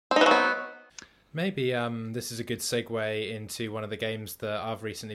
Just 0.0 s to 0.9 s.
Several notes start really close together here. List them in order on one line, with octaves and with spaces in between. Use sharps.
C4 D#4 E3 F#3 B3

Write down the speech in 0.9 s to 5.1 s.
Maybe um, this is a good segue into one of the games that I've recently